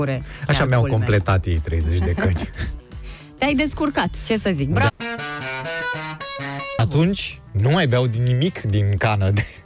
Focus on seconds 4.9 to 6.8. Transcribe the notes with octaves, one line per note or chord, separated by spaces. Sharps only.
A#3
D3
C3
E3
B4
D#3
C#5
C#3
C#5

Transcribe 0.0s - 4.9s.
fure. Așa Ia mi-au culme. completat ei 30 de căni. Te-ai descurcat, ce să zic, De bravo.